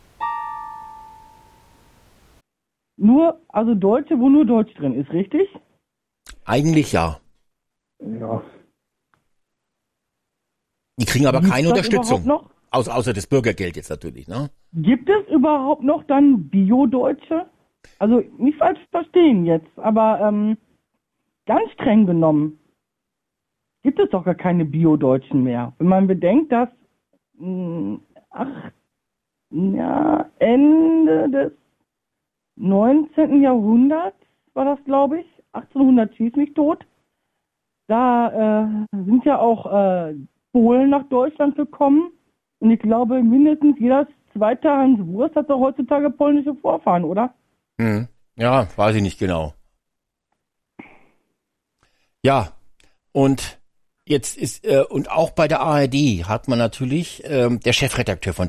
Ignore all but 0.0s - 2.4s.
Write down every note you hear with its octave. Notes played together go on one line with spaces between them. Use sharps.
A5 A#5 D6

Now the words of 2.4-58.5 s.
nur, also Deutsche, wo nur Deutsch drin ist, richtig? Eigentlich ja. Ja, Die kriegen aber Gibt's keine das Unterstützung. überhaupt noch? Außer, außer das Bürgergeld jetzt natürlich, ne? Gibt es überhaupt noch dann Bio-Deutsche? Also nicht falsch verstehen jetzt, aber ähm, ganz streng genommen gibt es doch gar keine Bio-Deutschen mehr. Wenn man bedenkt, dass mh, ach, ja, Ende des 19. Jahrhunderts war das, glaube ich, 1800 schieß mich tot. Da äh, sind ja auch äh, Polen nach Deutschland gekommen. Und ich glaube, mindestens jeder zweite Hans Wurst hat doch heutzutage polnische Vorfahren, oder? Hm. Ja, weiß ich nicht genau. Ja, und jetzt ist, äh, und auch bei der ARD hat man natürlich ähm, der Chefredakteur von